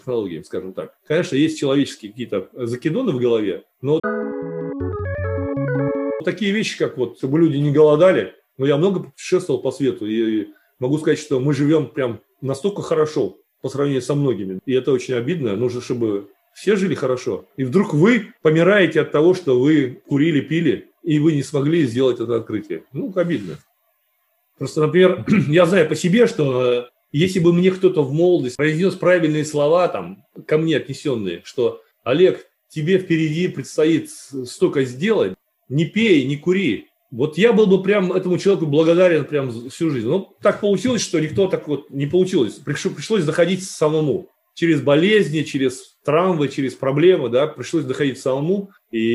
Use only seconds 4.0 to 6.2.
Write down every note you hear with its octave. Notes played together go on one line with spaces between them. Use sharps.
A3 G#4 B4
C#4
E3
C#4
F#2 F#4 A4
G#4
F#2
C#5
F#2 D5
A4 C#5
C#4
C#3 C#5
B4
C#4 A4 C#5
C#4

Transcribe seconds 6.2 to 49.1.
такие вещи, как вот, чтобы люди не голодали, но я много путешествовал по свету и могу сказать, что мы живем прям настолько хорошо, по сравнению со многими. И это очень обидно. Нужно, чтобы все жили хорошо. И вдруг вы помираете от того, что вы курили, пили, и вы не смогли сделать это открытие. Ну, обидно. Просто, например, я знаю по себе, что э, если бы мне кто-то в молодости произнес правильные слова, там, ко мне отнесенные, что Олег, тебе впереди предстоит столько сделать, не пей, не кури, вот я был бы прям этому человеку благодарен прям всю жизнь. Но так получилось, что никто так вот не получилось. Пришлось, доходить самому. Через болезни, через травмы, через проблемы, да, пришлось доходить самому. И